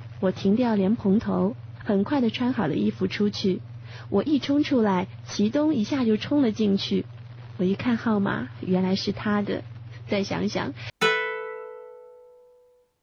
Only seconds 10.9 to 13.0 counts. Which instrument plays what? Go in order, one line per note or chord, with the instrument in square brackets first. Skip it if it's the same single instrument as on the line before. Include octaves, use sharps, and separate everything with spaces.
[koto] A4 B4 E5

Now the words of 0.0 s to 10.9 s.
我停掉莲蓬头。很快的穿好了衣服出去，我一冲出来，齐东一下就冲了进去。我一看号码，原来是他的。再想想，